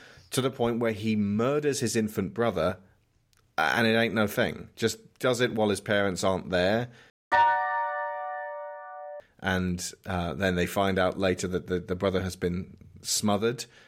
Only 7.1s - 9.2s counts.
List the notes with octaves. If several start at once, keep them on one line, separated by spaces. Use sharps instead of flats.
D5 F#5 A#5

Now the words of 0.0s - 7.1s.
to the point where he murders his infant brother, and it ain't no thing. Just does it while his parents aren't there,